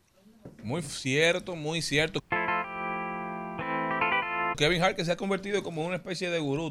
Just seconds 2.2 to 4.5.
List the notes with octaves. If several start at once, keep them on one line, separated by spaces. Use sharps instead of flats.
F3 A3 E4 F4 A4
F4 A4
G4
E3 A3 C4 E4
G4
F4 A4
G4 B4
F4 A4